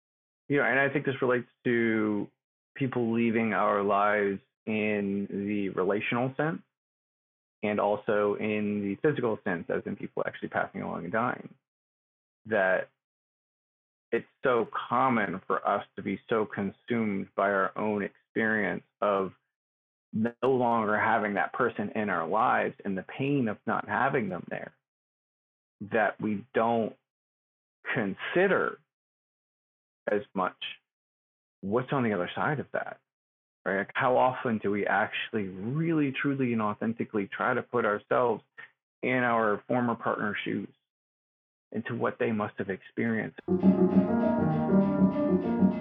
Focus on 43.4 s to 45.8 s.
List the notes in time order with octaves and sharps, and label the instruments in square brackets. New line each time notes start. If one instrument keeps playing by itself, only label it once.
[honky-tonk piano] F3
G#3
F3
G#3
A#3
D#4
D#3
A#3
G3
D4
G#3
D4
F3
A#3
G#3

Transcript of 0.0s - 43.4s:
you know, and I think this relates to people leaving our lives in the relational sense and also in the physical sense, as in people actually passing along and dying. That it's so common for us to be so consumed by our own experience of no longer having that person in our lives and the pain of not having them there that we don't consider as much what's on the other side of that right? Like how often do we actually really truly and authentically try to put ourselves in our former partner's shoes into what they must have experienced?